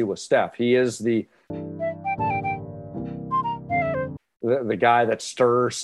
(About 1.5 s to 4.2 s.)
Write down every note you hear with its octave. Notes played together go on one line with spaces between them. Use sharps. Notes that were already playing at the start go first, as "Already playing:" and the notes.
Already playing: G2 E3 A3 D4
E5
G5
A1 G2 D3 G3 A#3 A5
G5
G5
C2 C3 E3 G3 A#3
C6
A#5
G1 F2 D3 G3 F5
E5
C5